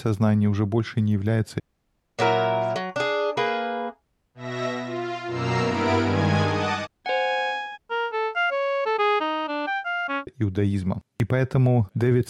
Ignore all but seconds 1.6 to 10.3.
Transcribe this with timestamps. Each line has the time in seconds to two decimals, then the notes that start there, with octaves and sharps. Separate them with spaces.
2.19 A#2 F#3 E4 A#4
2.76 F#3
2.96 D4 G#4
3.37 A#3 G#4 B4
4.35 B2 E5 A#6
4.84 F4
5.27 F#2 B2 A#3 A#5 E6 C7
5.60 G2 B3 E4 A#4 D7
6.03 G2 D#3 G#3 G#5 G#6
6.44 D#5 F#5 A5 D6 D#6
7.06 C5 F#5 G#5
7.91 A#4
8.13 A4
8.35 F5
8.51 C#5
8.86 A4
8.99 G#4
9.21 D#4
9.48 D4
9.67 G5
9.85 F5
10.09 C#4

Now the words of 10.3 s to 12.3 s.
иудаизмом. И поэтому Дэвид